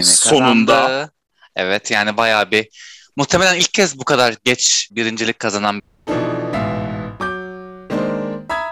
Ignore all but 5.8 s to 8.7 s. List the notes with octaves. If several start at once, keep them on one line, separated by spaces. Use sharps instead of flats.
B2 E3 F3 D4 D#4 A4
A1 G#2 B2 E5 F5
F#3 D6 G6
D#3 G#3 A#3 D4 C5
E5 A#5 B5 D#6 G#6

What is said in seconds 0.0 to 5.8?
Sonunda. kazandı. Evet yani bayağı bir... Muhtemelen ilk kez bu kadar geç birincilik kazanan